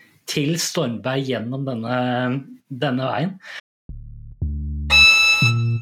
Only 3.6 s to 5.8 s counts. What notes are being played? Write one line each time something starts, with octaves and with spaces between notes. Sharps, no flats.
D1
D2
E6
A#2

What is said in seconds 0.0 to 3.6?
til Stormberg gjennom denne, denne veien.